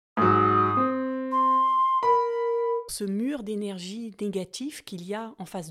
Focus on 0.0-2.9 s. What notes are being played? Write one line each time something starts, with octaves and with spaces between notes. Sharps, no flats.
G#2 F#3 D#6
C4
C6
A#4 B5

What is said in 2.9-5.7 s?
ce mur d'énergie négative qu'il y a en face